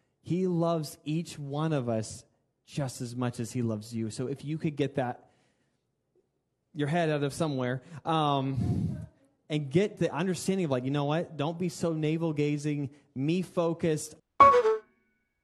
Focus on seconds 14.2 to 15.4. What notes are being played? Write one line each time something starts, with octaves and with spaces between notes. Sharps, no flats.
C#5 C#6
B4
A4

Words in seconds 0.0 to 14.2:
He loves each one of us just as much as he loves you. So if you could get that your head out of somewhere. Um, and get the understanding of like, you know what? Don't be so navel gazing, me focused.